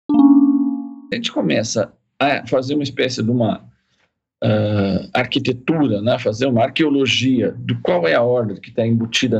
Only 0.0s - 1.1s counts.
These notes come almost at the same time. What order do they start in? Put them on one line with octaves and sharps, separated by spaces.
D4 A#3 C#4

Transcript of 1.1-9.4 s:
a gente começa a fazer uma espécie de uma uh, arquitetura, né, fazer uma arqueologia do qual é a ordem que está embutida